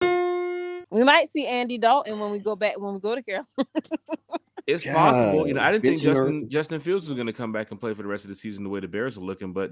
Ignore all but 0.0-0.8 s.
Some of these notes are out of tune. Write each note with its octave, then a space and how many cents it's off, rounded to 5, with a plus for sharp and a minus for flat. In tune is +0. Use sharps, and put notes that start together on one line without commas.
F4 +30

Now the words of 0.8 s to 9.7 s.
We might see Andy Dalton when we go back when we go to Carolina. It's possible. You know, I didn't think bitch, you Justin Justin Fields was going to come back and play for the rest of the season the way the Bears are looking, but